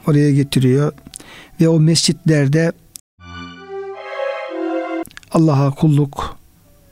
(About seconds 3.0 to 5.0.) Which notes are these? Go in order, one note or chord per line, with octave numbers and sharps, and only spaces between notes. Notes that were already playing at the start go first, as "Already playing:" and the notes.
F2 D6 F#6
G4
C5 C#5 D#5 E5 G#5 C6
E4 F#4 C5 F5